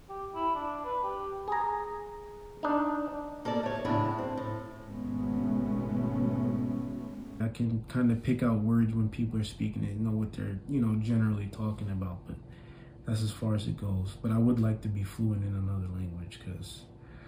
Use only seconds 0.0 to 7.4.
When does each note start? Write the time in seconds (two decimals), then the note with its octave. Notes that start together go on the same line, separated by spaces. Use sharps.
0.09 G4
0.35 E4
0.55 D4
0.85 B4
1.03 G4
1.48 G#4 A#5
2.63 D4 D#4
3.45 A#3 A4 A#4 D5
3.63 A3 C#5
3.85 A2 C#3 F#3 D4 E4
4.18 C4
4.37 A2
4.85 G#1 B2 G#3 A3 B3 C#4